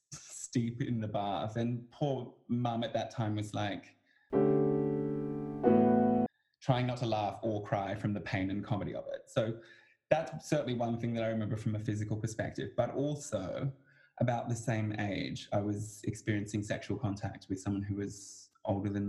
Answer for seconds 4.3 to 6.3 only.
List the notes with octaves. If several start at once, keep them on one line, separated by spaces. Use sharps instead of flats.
D3 A3 C#4 G4
A2 E3 B3 F#4